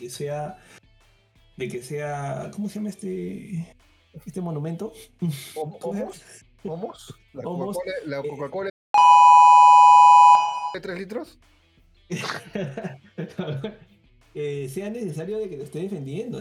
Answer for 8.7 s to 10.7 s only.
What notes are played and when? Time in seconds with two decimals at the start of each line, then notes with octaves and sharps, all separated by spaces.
8.94 G#5 B5